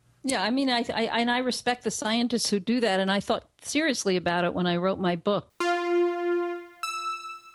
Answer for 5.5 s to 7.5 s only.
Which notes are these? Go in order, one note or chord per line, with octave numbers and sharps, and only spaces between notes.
F4
E6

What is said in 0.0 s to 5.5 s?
Yeah, I mean, I, I, and I respect the scientists who do that, and I thought seriously about it when I wrote my book.